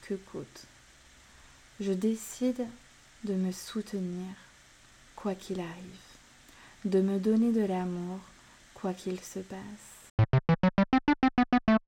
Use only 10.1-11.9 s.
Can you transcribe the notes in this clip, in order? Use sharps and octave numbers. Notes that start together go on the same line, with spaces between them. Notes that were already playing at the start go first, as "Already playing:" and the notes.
A2
C3
E3
F#3
G3
C4
D4
C4
B3
B3
A3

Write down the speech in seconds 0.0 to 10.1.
que coûte. Je décide de me soutenir quoi qu'il arrive, de me donner de l'amour quoi qu'il se passe.